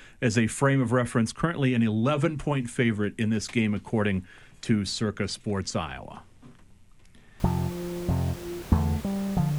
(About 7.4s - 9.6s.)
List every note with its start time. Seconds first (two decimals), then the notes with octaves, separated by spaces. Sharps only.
7.44 F2 C3 F3
8.08 F2 C3
8.72 E2 D3 A3
9.05 G3
9.37 D3 F3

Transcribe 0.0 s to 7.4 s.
as a frame of reference, currently an 11 point favorite in this game, according to Circa Sports Iowa.